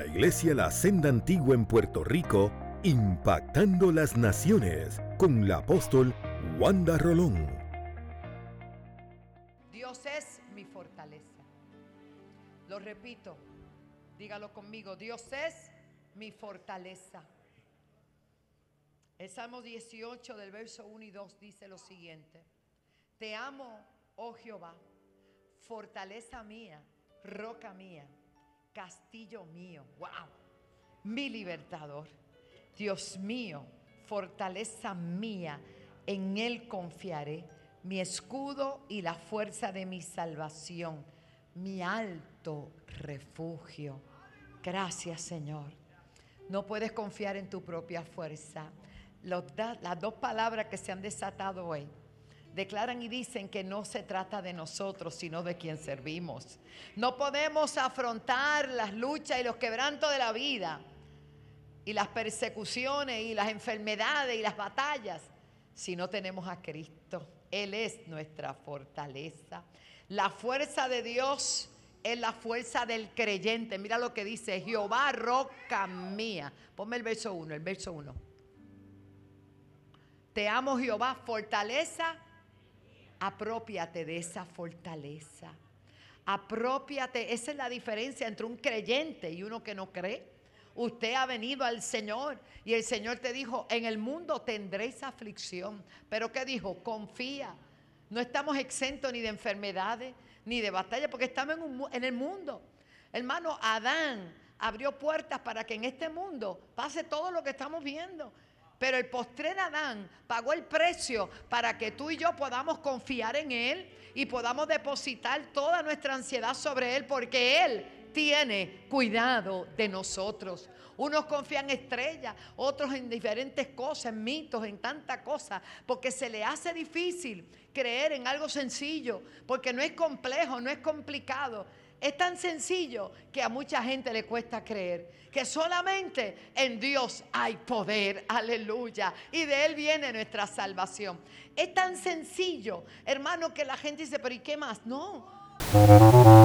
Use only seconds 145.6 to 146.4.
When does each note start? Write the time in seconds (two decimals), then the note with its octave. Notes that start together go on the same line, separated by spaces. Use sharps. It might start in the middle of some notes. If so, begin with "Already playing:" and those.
145.74 G#2
145.87 G#2
145.99 A2
146.12 B2
146.24 A2